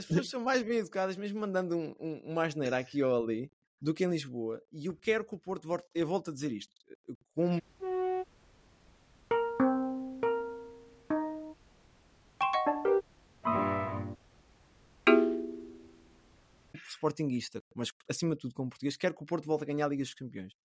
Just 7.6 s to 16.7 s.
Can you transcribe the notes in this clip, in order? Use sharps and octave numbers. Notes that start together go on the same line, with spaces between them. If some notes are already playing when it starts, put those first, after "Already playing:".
F#4
A#4
C4
A#4
D#4
G5 C6 C#6 E7
D#5 F#5 C#6
D4 D5 A5
G4 A#4 B4
G2 A#2 E5 B5 C6 D#6
B3 E4 F4 G4 G#4 E5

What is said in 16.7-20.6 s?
sportinguista, mas acima de tudo como português, quero que o Porto volte a ganhar a Liga dos Campeões.